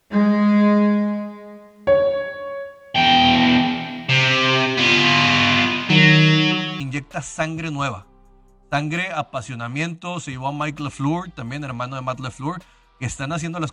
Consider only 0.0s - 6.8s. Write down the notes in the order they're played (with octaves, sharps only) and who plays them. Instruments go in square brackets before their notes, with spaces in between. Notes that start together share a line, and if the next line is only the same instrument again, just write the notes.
[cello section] G#3
[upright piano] C#5
[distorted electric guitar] E2 G5
C3
B3 F4
[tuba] D#3 [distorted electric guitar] F#3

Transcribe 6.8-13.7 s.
inyecta sangre nueva. Sangre, apasionamiento, se llevó a Mike LeFleur, también hermano de Matt LeFleur, que están haciendo las